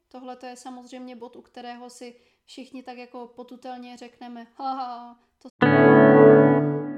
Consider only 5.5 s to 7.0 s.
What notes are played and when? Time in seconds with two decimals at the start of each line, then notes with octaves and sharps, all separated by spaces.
5.62 A2 D3 B3 C#4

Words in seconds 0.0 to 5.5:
Tohle to je samozřejmě bod, u kterého si všichni tak jako potutelně řekneme, haha, to